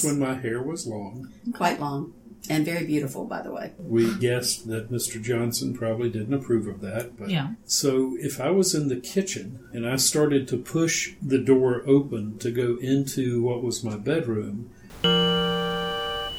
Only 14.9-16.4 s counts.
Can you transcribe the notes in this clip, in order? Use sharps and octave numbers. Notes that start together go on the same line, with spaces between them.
F3 A#4 D5 G5 F#7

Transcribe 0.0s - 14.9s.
was when my hair was long. Quite long. And very beautiful, by the way. We guessed that Mr. Johnson probably didn't approve of that, but Yeah. So if I was in the kitchen and I started to push the door open to go into what was my bedroom,